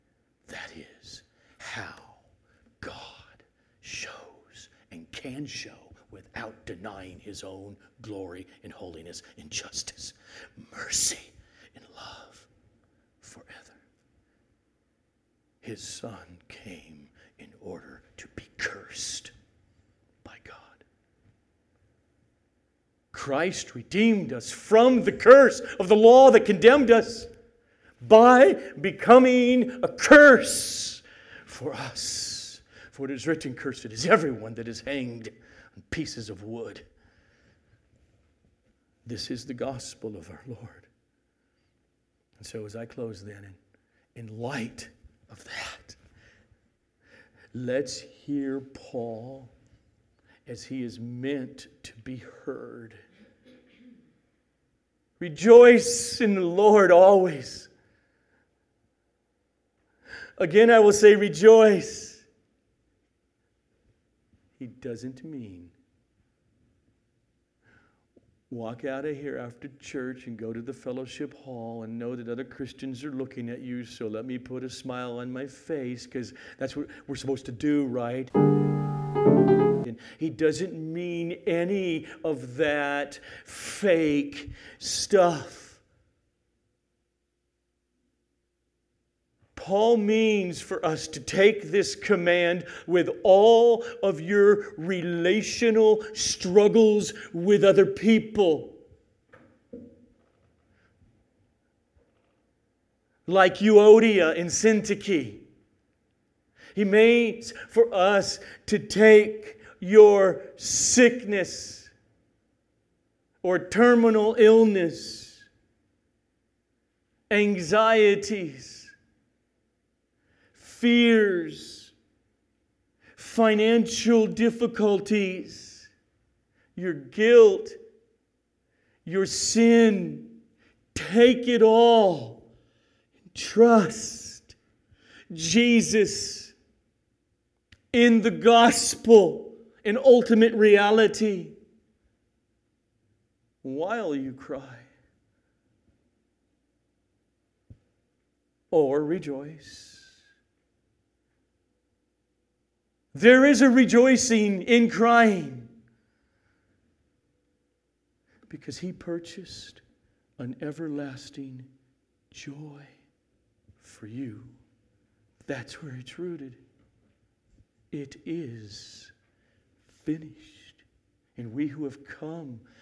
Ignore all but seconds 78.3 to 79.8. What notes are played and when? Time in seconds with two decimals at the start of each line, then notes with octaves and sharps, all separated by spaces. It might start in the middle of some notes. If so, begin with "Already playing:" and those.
78.34 D3 G3 A#3 G#4
79.15 G#4
79.25 C#3 F3 A3 D4 A4
79.37 G4
79.48 G4
79.59 G#4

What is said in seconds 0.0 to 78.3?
That is how God shows and can show without denying his own glory and holiness and justice, mercy and love forever. His son came in order to be cursed by God. Christ redeemed us from the curse of the law that condemned us by becoming a curse for us. For it is written, Cursed is everyone that is hanged on pieces of wood. This is the gospel of our Lord. And so, as I close then, in, in light of that, let's hear Paul as he is meant to be heard. Rejoice in the Lord always. Again, I will say, rejoice. He doesn't mean walk out of here after church and go to the fellowship hall and know that other Christians are looking at you, so let me put a smile on my face because that's what we're supposed to do, right?